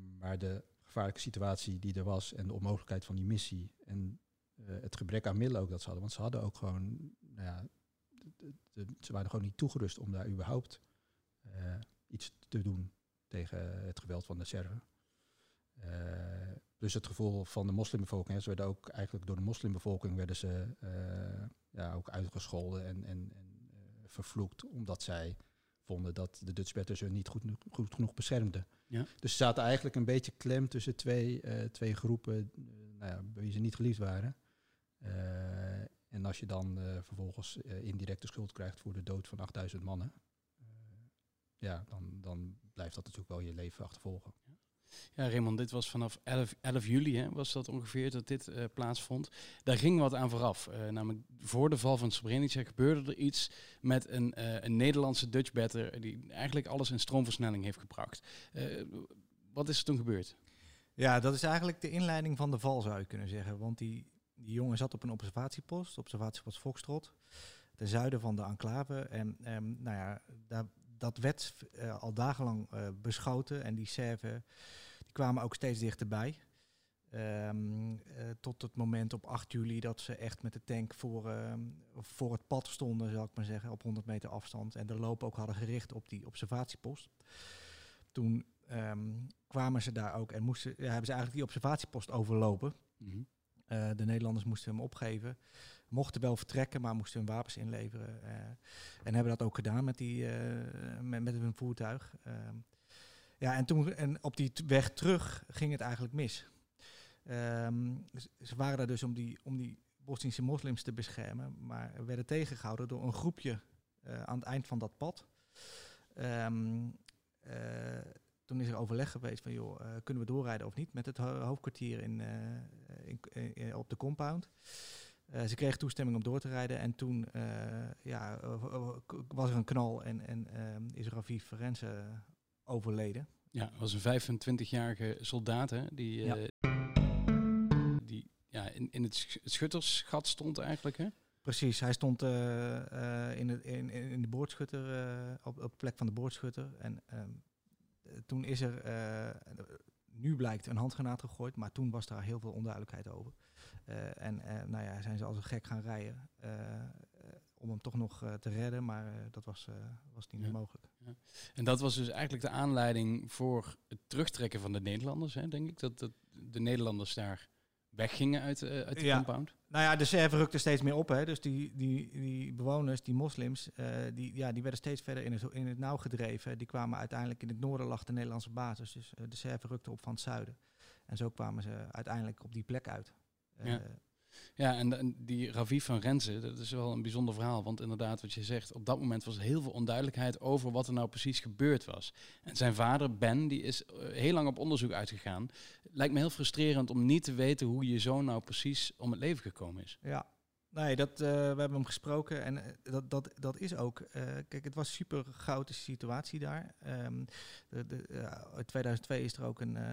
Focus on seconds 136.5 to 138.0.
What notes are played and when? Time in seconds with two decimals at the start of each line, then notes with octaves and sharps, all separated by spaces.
136.64 C3
136.96 G1
137.28 A3
137.71 D3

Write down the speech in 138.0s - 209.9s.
die ja, in, in het schuttersgat stond eigenlijk, hè? Precies, hij stond uh, uh, in, het, in, in de boordschutter, uh, op, op de plek van de boordschutter. En ehm, toen is er, nu blijkt, een handgranaat gegooid, maar toen was daar heel veel onduidelijkheid over. en nou ja, zijn ze als een gek gaan rijden om hem toch nog te redden, maar dat was, was niet meer mogelijk. Ja. En dat was dus eigenlijk de aanleiding voor het terugtrekken van de Nederlanders, hè, denk ik, dat, dat de Nederlanders daar weggingen uit, uh, uit de ja. compound? Nou ja, de server rukte steeds meer op. Hè. Dus die, die, die bewoners, die moslims, uh, die, ja, die werden steeds verder in het, in het nauw gedreven. Die kwamen uiteindelijk in het noorden lag de Nederlandse basis. Dus uh, de server rukte op van het zuiden. En zo kwamen ze uiteindelijk op die plek uit. Ja. Ja, en, die Raviv van Renze, dat is wel een bijzonder verhaal. Want inderdaad, wat je zegt, op dat moment was er heel veel onduidelijkheid over wat er nou precies gebeurd was. En zijn vader, Ben, die is heel lang op onderzoek uitgegaan. Lijkt me heel frustrerend om niet te weten hoe je zoon nou precies om het leven gekomen is. Ja, Nee, dat, uh, we hebben hem gesproken en uh, dat, dat, dat is ook. Uh, kijk, het was een super chaotische situatie daar. Um, de, de, in 2002 is er ook een,